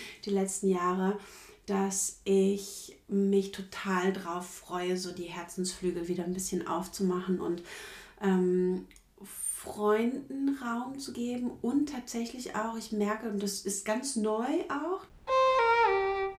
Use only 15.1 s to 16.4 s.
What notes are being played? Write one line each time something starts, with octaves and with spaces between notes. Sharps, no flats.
C5
A#4
G4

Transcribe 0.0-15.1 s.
die letzten Jahre dass ich mich total drauf freue, so die Herzensflügel wieder ein bisschen aufzumachen und ähm, Freunden Raum zu geben und tatsächlich auch, ich merke, und das ist ganz neu auch,